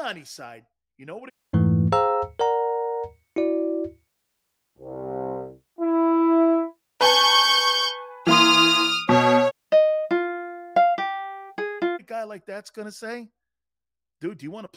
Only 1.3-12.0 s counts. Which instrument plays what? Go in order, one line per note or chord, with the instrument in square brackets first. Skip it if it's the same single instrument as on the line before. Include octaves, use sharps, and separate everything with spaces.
[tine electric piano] F2 G#2 E3 A3
G#4 C5 F5 G5 A#5 E6
A#4 D5 F#5 A#5
E4 F#4 D5
[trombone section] C2
E4
[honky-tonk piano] B4 G#5 A5 [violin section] C#6 G6
[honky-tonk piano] E3 A#3 C6 [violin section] D#6 F6
[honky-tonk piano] B2 [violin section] C#5
[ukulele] D#5
F4
F5
G4
G#4
F4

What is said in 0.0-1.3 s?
on, East side. You know what